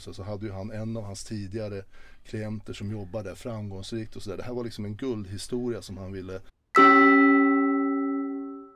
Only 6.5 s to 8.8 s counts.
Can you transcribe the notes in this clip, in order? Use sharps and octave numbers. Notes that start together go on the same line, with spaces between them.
C#4 G4 E6 B6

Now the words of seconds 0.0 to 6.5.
så, så hade ju han en av hans tidigare klienter som jobbade där framgångsrikt och sådär. Det här var liksom en guldhistoria som han ville,